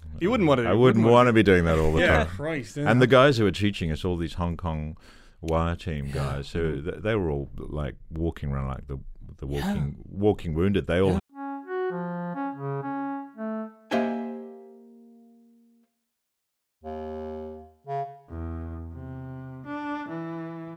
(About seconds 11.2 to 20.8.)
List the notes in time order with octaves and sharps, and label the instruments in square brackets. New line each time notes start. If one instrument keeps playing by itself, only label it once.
[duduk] C#4
F#4
F3
C#4
C#3
C#4
A3
[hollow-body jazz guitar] A#3 G4 C5 D#5 E5 G#5
[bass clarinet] D#2
C#3
[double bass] E2
C3
D4
E3